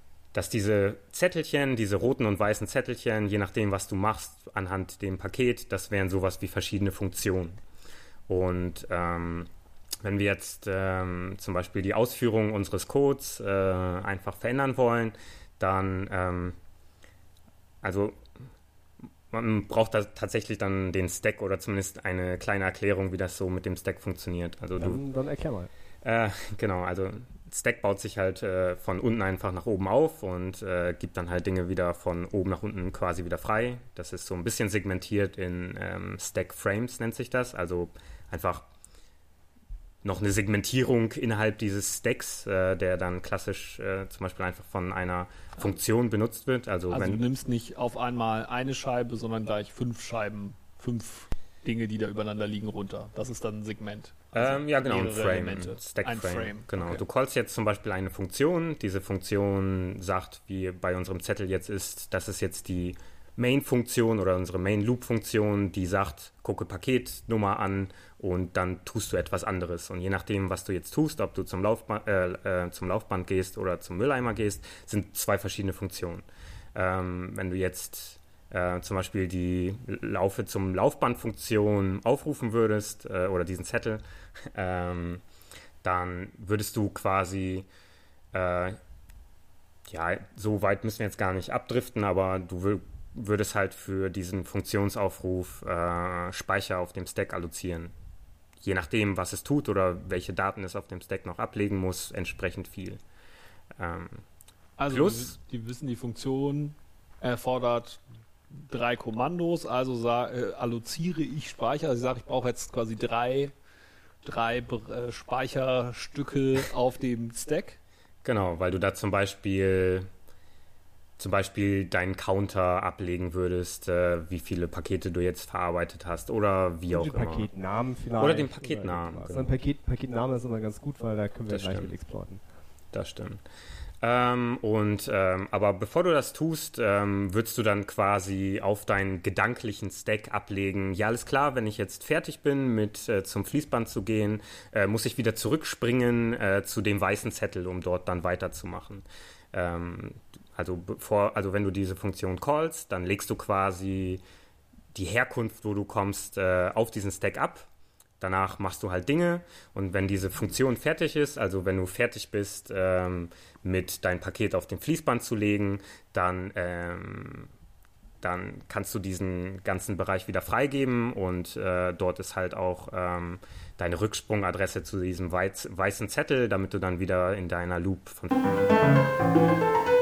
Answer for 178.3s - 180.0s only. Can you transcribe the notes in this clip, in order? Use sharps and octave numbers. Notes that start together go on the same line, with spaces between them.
C4
G2
B4
A3
C#3
C5
A1
E3
C5
A4
A#5
B4